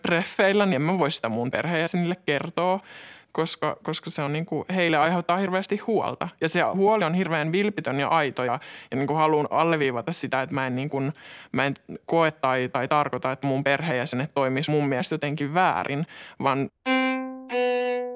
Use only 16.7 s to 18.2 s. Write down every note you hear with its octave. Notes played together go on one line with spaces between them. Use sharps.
C4
B3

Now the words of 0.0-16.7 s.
treffeillä, niin en mä voi sitä mun perheenjäsenille kertoa koska, koska se on niin kuin, heille aiheuttaa hirveästi huolta. Ja se huoli on hirveän vilpitön ja aito ja, ja niin kuin haluan alleviivata sitä, että mä en, niin kuin, mä en koe tai, tai tarkoita, että mun perheenjäsenet toimis mun mielestä jotenkin väärin, vaan